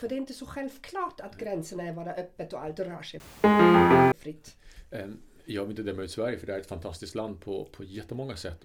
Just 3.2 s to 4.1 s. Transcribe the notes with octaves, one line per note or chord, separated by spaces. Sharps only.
G#3
F3
F2
C3